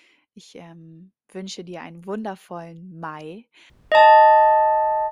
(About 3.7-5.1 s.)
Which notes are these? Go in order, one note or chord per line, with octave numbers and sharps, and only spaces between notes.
D#5 A5